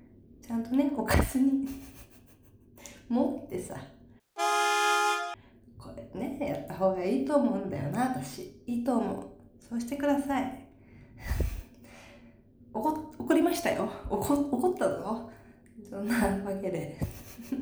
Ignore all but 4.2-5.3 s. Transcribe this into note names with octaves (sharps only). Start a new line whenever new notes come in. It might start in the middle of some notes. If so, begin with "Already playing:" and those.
F4 G#4